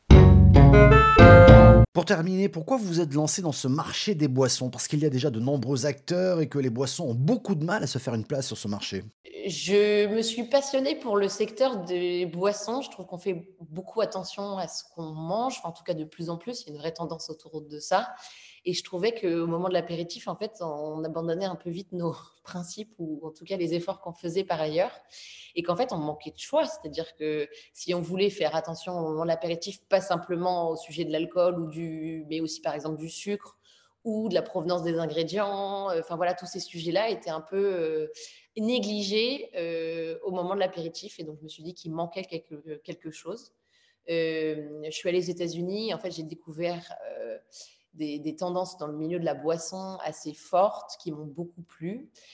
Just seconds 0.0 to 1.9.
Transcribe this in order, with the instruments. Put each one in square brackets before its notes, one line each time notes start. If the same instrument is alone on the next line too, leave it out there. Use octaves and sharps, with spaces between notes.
[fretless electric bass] C#2 F#2 F#3
A#1 C#3
[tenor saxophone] G#3
A4
[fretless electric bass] G#1 F#2 [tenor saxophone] F3
[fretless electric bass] A#1 A2 D3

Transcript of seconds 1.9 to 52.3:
Pour terminer, pourquoi vous êtes lancé dans ce marché des boissons? Parce qu'il y a déjà de nombreux acteurs et que les boissons ont beaucoup de mal à se faire une place sur ce marché. Je me suis passionnée pour le secteur des boissons. Je trouve qu'on fait beaucoup attention à ce qu'on mange, en tout cas de plus en plus. Il y a une vraie tendance autour de ça. Et je trouvais qu'au moment de l'apéritif, en fait, on abandonnait un peu vite nos principes ou en tout cas les efforts qu'on faisait par ailleurs. Et qu'en fait, on manquait de choix. C'est-à-dire que si on voulait faire attention au moment de l'apéritif, pas simplement au sujet de l'alcool ou du, mais aussi par exemple du sucre ou de la provenance des ingrédients. Euh, enfin voilà, tous ces sujets-là étaient un peu euh, négligés euh, au moment de l'apéritif. Et donc, je me suis dit qu'il manquait quelque, chose. je suis allée aux États-Unis. En fait, j'ai découvert des, tendances dans le milieu de la boisson assez fortes qui m'ont beaucoup plu.